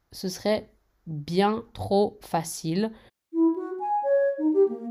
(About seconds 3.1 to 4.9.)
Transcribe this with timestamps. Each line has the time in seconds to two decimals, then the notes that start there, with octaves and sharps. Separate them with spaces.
3.33 E4
3.56 F#4
3.80 G#5
4.03 C#5
4.38 D#4
4.54 G4
4.68 A#3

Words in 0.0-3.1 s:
Ce serait bien trop facile.